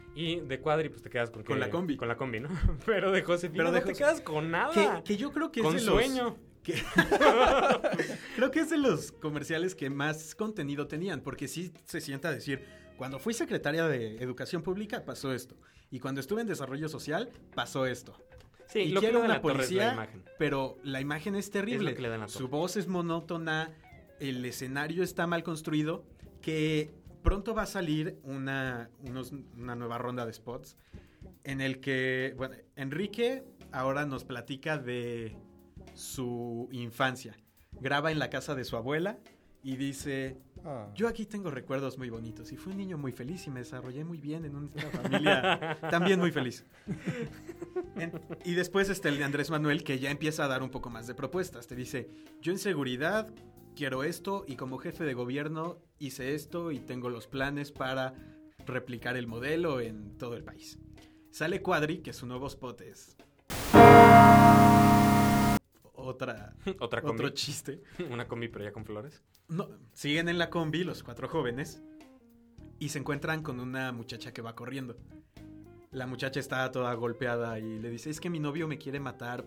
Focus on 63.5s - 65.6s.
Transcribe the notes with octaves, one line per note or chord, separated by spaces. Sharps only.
G#2 C#3 A#3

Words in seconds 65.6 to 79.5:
otra, Otra combi. otro chiste. Una combi, pero ya con flores. No, siguen en la combi los cuatro jóvenes y se encuentran con una muchacha que va corriendo. La muchacha está toda golpeada y le dice, es que mi novio me quiere matar